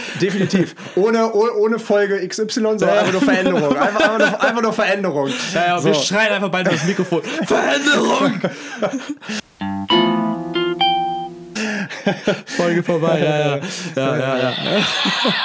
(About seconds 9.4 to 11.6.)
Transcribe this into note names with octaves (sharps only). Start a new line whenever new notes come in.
G2
E3 F3 A3 B3 B5
F4
G5